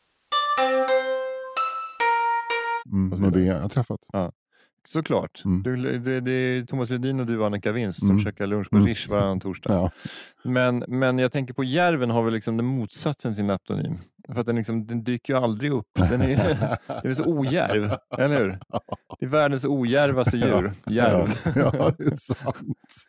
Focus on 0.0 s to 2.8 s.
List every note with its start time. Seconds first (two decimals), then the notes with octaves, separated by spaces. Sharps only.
0.32 D5
0.58 C4
0.88 C5
1.57 E6
2.00 A#4
2.50 A#4